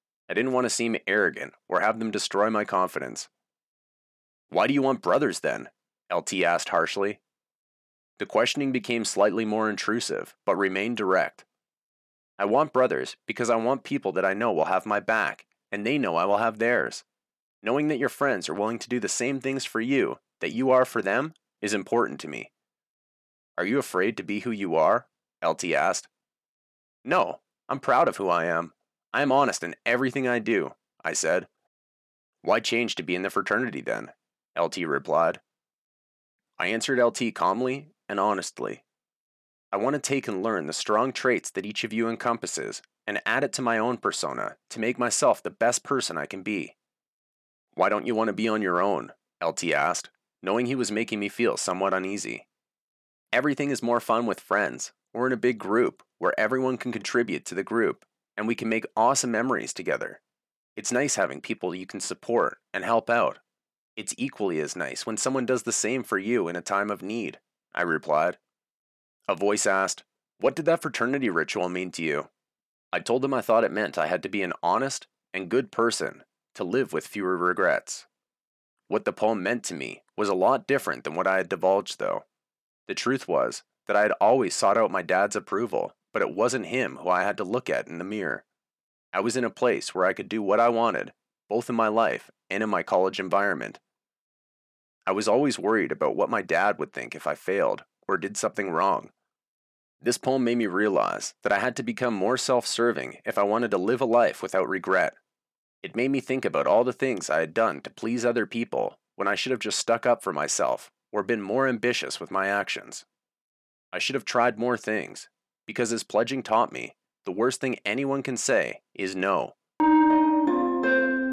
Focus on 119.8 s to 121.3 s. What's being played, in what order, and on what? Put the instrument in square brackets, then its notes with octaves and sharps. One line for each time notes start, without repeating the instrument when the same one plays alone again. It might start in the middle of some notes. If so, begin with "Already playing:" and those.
Already playing: [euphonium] D4 [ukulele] D#4
[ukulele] D#5
[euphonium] C4 [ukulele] F4
[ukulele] C5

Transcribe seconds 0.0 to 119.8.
I didn't want to seem arrogant or have them destroy my confidence. Why do you want brothers then? LT asked harshly. The questioning became slightly more intrusive, but remained direct. I want brothers because I want people that I know will have my back, and they know I will have theirs. Knowing that your friends are willing to do the same things for you that you are for them is important to me. Are you afraid to be who you are? LT asked. No, I'm proud of who I am. I am honest in everything I do, I said. Why change to be in the fraternity then? LT replied. I answered LT calmly and honestly. I want to take and learn the strong traits that each of you encompasses and add it to my own persona to make myself the best person I can be. Why don't you want to be on your own? LT asked, knowing he was making me feel somewhat uneasy. Everything is more fun with friends or in a big group where everyone can contribute to the group and we can make awesome memories together. It's nice having people you can support and help out. It's equally as nice when someone does the same for you in a time of need, I replied. A voice asked, What did that fraternity ritual mean to you? I told him I thought it meant I had to be an honest and good person to live with fewer regrets. What the poem meant to me was a lot different than what I had divulged, though. The truth was that I had always sought out my dad's approval, but it wasn't him who I had to look at in the mirror. I was in a place where I could do what I wanted, both in my life and in my college environment. I was always worried about what my dad would think if I failed or did something wrong. This poem made me realize that I had to become more self serving if I wanted to live a life without regret. It made me think about all the things I had done to please other people when I should have just stuck up for myself or been more ambitious with my actions. I should have tried more things, because as pledging taught me, the worst thing anyone can say is no,